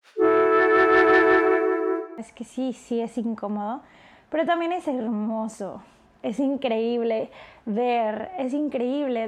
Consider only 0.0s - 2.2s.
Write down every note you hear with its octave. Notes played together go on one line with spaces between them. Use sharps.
E4 F#4 A4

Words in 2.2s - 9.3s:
es que sí, sí es incómodo, pero también es hermoso, es increíble ver, es increíble